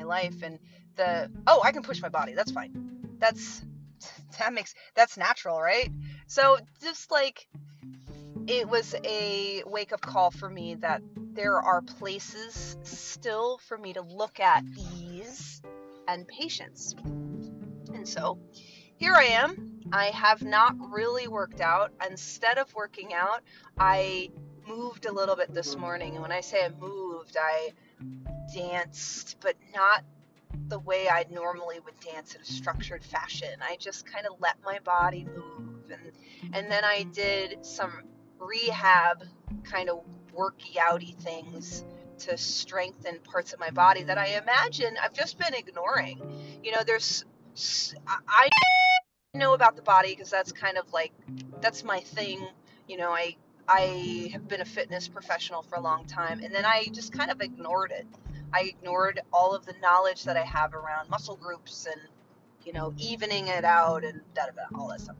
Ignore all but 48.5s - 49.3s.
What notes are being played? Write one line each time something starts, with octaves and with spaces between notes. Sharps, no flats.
A5
C6
F#5